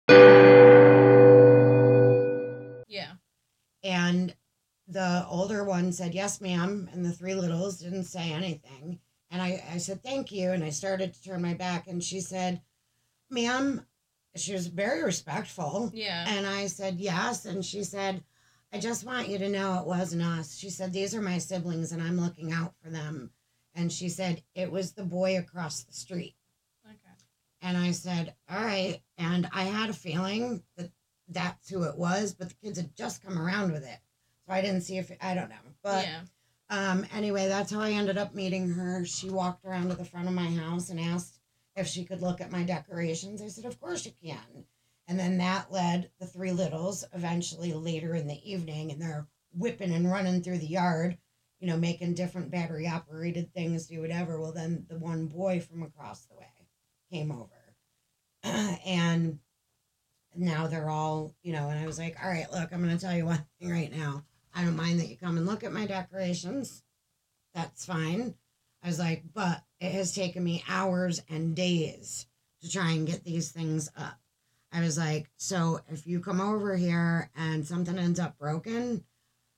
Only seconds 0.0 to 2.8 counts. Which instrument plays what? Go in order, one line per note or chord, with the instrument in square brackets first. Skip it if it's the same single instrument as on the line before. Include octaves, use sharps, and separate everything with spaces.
[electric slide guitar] B2 D4 G4 [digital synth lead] B4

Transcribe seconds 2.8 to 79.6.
Yeah. And the older one said, Yes, ma'am. And the three littles didn't say anything. And I, I said, thank you. And I started to turn my back. And she said, ma'am, she was very respectful. Yeah. And I said, yes. And she said, I just want you to know it wasn't us. She said, these are my siblings and I'm looking out for them. And she said, it was the boy across the street. okay. And I said, all right. And I had a feeling that that's who it was, but the kids had just come around with it. So I didn't see if, I don't know. But yeah. um, anyway, that's how I ended up meeting her. She walked around to the front of my house and asked if she could look at my decorations. I said, Of course you can. And then that led the three littles eventually later in the evening, and they're whipping and running through the yard, you know, making different battery operated things, do whatever. Well, then the one boy from across the way came over. and now they're all, you know, and I was like, All right, look, I'm going to tell you one thing right now. I don't mind that you come and look at my decorations. That's fine. I was like, but it has taken me hours and days to try and get these things up. I was like, so if you come over here and something ends up broken,